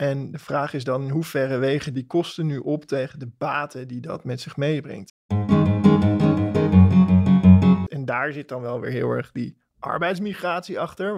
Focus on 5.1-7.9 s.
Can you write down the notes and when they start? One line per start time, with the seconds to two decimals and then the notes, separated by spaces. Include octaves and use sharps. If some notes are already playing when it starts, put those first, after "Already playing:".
5.30 G#2
5.49 D#3 G#3 C#4
5.66 G#2
5.84 D#3 G#3 C#4
6.02 G#2
6.20 D#3 G#3 C#4
6.37 G#2
6.54 D#3 G#3 C#4
6.72 F#2
6.90 C#3 F#3
7.08 F#2
7.26 C#3 F#3
7.43 F#2
7.62 C#3 F#3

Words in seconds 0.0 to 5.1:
En de vraag is dan in hoeverre wegen die kosten nu op tegen de baten die dat met zich meebrengt.